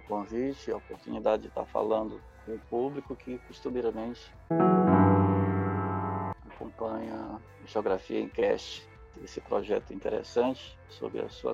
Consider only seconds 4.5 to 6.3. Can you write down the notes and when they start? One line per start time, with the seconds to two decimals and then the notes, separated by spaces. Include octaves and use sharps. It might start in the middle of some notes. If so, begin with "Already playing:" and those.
Already playing: E3
4.60 F#3
4.77 E3
4.87 F#2
4.92 G2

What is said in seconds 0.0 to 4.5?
convite, a oportunidade de estar falando com o público que costumeiramente